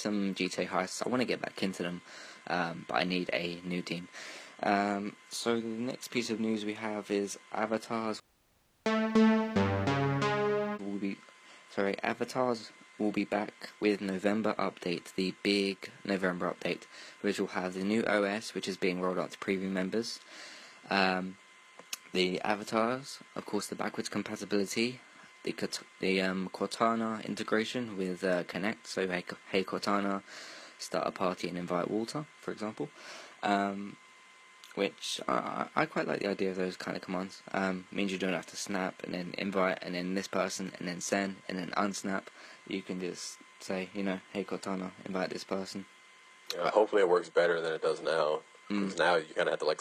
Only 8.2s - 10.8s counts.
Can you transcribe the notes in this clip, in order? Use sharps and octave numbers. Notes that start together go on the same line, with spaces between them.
A3
A3
G2
C#3
G#3